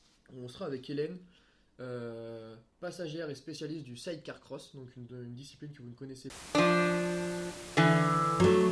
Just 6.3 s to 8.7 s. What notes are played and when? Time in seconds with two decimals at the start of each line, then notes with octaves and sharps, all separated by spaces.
6.55 F3 D4
7.77 D3 E3
8.40 F#3 A3